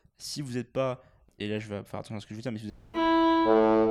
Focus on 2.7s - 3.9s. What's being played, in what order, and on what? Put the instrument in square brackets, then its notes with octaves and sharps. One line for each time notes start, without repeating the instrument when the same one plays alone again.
[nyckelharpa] E4
[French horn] A2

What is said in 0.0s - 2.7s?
Si vous n'êtes pas, et là je vais faire attention à ce que je veux dire, mais si vous